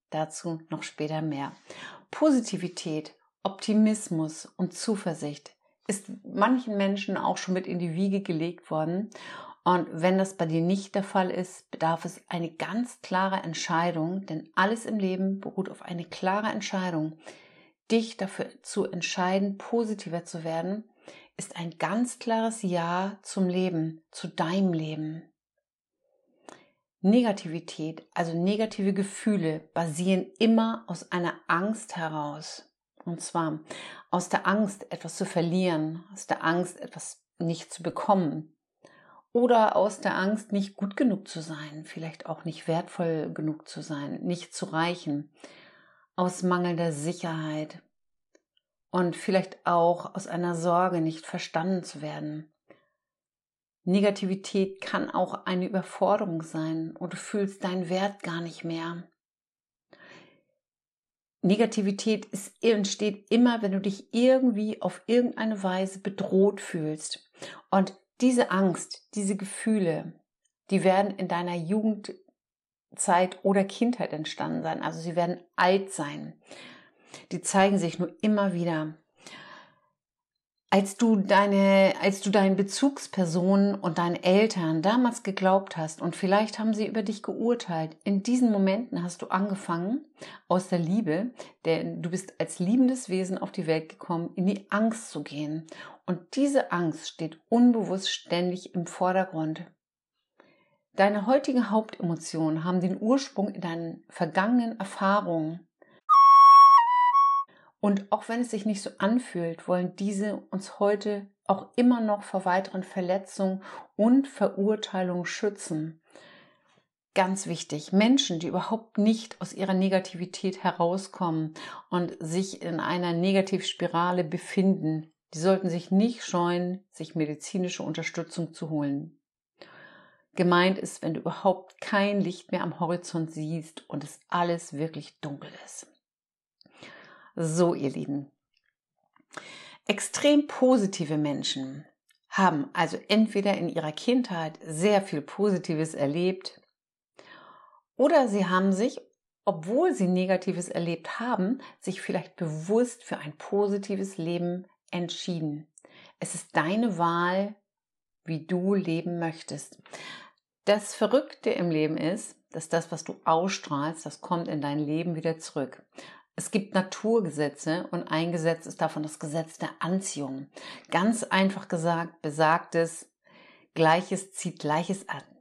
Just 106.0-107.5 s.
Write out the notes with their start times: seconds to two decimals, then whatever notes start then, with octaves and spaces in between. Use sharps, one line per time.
106.09 D#6
106.13 C#6
106.77 A#5
106.87 B5
107.12 C#6